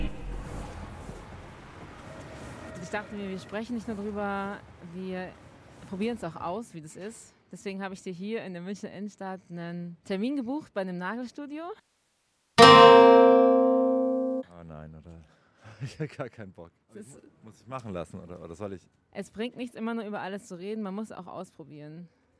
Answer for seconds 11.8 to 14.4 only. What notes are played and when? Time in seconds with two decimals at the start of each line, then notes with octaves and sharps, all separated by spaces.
12.58 A#3 C4